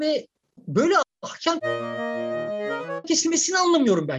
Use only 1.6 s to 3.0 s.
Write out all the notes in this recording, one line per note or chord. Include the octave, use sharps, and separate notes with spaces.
A#2 D#5
A#3
A#3
A#2
D#2
G#3
G#4
C#3
A#4
E3 B4
C#5